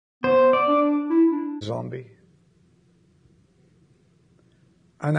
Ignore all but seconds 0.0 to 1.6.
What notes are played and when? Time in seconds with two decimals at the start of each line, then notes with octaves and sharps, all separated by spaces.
0.23 B3 C5
0.53 D5
0.67 D4
1.10 E4
1.32 D4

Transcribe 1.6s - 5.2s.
zombie. And